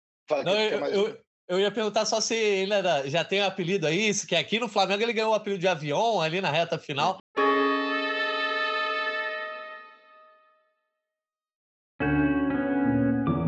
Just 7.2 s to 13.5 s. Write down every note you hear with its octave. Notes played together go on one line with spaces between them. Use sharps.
C#4 G#4 A4 D#5
D2 C#4 F#4 G6
B3 C#4
A#2
E2 D6